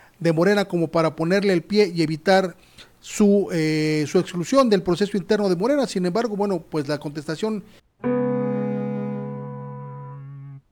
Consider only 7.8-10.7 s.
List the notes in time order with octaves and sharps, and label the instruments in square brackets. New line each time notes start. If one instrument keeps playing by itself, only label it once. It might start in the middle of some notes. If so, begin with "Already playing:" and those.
[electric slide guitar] C#3 [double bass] G#3 [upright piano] B3